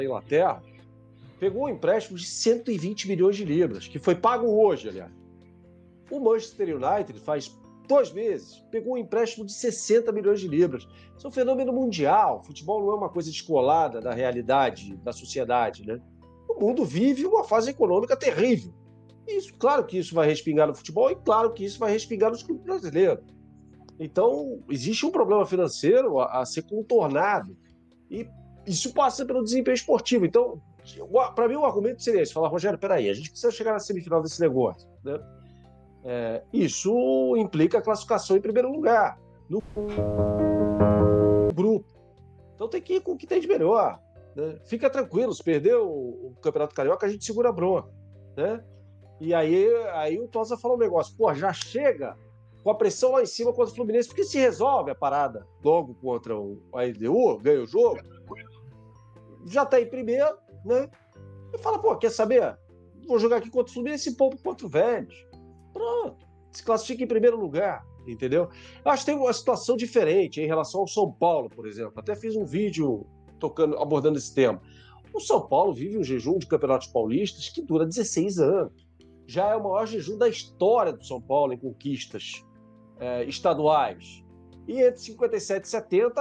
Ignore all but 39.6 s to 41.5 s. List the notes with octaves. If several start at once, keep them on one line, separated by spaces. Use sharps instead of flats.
G#3
G#2
G#2
D#4
G#3
G#2
G#2
D#4